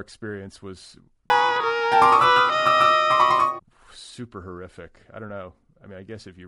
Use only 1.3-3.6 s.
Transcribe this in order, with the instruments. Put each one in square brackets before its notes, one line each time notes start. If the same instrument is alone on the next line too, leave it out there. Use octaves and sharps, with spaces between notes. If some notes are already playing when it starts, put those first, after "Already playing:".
Already playing: [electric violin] B4 [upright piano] G#5 A#5 C#6 D#6
[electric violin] A#4
[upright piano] G5 A5
C6 D6
C#6 D#6
[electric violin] B4 [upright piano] D6 E6
[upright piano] D#6 F6
[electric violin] D#5
[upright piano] D6 E6
D6 E6
C6 D6
B5 C#6
C6 D6
C#6 D#6